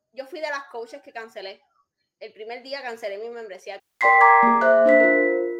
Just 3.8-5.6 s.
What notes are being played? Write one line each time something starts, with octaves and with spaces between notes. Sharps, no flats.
A#4 D5 G5 C6 B6 C7
A#5 D6 G#6
A#3 G#4
C5 E5 F#6
D4 C5 B6
F4 A#4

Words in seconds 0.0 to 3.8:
yo fui de las coaches que cancelé. El primer día cancelé mi membresía